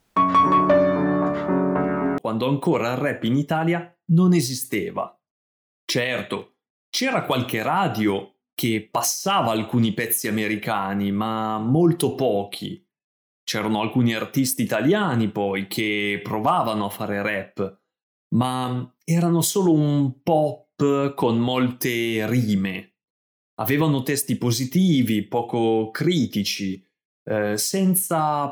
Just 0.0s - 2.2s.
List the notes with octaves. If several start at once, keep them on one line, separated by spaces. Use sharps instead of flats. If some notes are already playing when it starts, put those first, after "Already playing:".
F#2 C#6
C#6
D3 F#3
C#6
F#2 D5
D3 F#3
D2
C#3 F#3
D2
C#3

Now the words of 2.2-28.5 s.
quando ancora il rap in Italia non esisteva. Certo, c'era qualche radio che passava alcuni pezzi americani, ma molto pochi. C'erano alcuni artisti italiani poi che provavano a fare rap, ma erano solo un pop con molte rime. Avevano testi positivi, poco critici, eh, senza